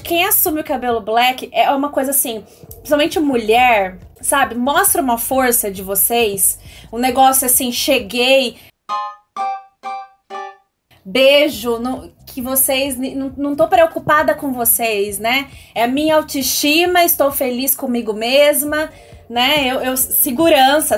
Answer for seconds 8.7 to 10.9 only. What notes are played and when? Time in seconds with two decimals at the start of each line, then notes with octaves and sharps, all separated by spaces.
8.89 D5 G#5 C6 D#6
9.36 C5 G5 D6
9.83 C5 G5 D6
10.30 G4 D5 G#5 D6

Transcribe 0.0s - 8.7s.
que quem assume o cabelo black é uma coisa assim, principalmente mulher, sabe? Mostra uma força de vocês. Um negócio assim, cheguei,